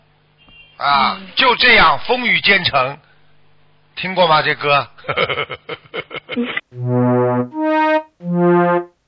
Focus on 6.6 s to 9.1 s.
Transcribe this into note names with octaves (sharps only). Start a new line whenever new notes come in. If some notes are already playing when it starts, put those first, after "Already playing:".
B2
D#4
F3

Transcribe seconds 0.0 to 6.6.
啊，就这样风雨兼程。听过吗？这歌？